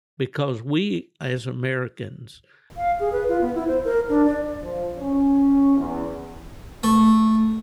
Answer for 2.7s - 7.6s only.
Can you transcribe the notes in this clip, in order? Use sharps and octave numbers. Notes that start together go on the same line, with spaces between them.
F5
G#4
B4
F4
B3
E4
C5
A#4
D4
D5
F3
C#4
E2
A3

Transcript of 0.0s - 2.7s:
because we as Americans